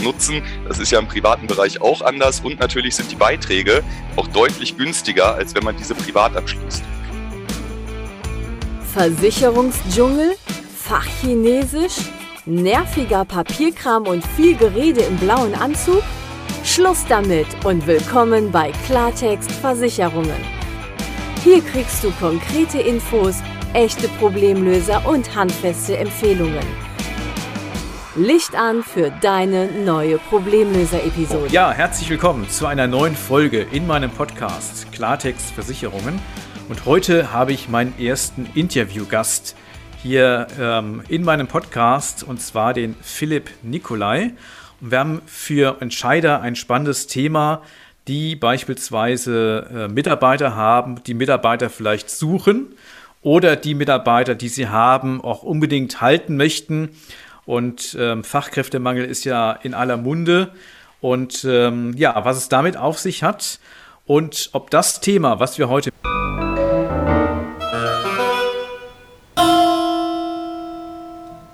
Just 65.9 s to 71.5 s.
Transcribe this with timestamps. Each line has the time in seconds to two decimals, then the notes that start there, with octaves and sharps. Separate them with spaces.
66.04 G1 B4 D6 D#6
66.38 E4 E6
66.56 C#5 E5
66.70 E3
66.90 D#2 C4 D4
67.07 E2 A#3 D4 D#4 A4 A#4 D#5
67.61 E5
67.72 A#2
67.86 D#5
68.04 G3
68.18 B3
68.33 B4
69.37 E4 F4